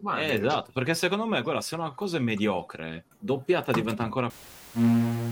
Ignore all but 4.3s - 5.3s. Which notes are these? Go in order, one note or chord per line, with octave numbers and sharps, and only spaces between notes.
A#2